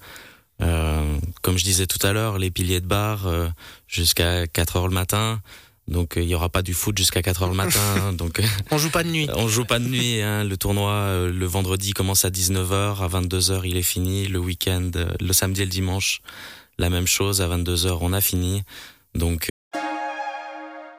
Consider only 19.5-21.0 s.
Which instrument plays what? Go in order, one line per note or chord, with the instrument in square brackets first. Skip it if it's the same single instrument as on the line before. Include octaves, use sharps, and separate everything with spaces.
[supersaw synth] D#4 C#5 F5 [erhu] G#5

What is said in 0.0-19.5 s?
Euh, comme je disais tout à l'heure, les piliers de bar euh, jusqu'à 4 heures le matin. Donc il euh, y aura pas du foot jusqu'à 4 heures le matin. donc on joue pas de nuit. on joue pas de nuit. Hein. Le tournoi le vendredi commence à 19h, à 22h il est fini. Le week-end, le samedi et le dimanche, la même chose. À 22h on a fini. Donc.